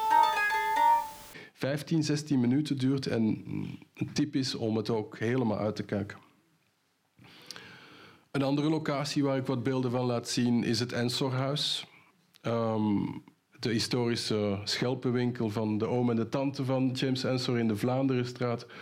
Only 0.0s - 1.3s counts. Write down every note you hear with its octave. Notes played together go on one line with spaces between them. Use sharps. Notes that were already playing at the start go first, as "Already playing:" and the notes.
Already playing: A4
D#4 A#5
A5
G#4 G#5
G#4 A5
D4 A#5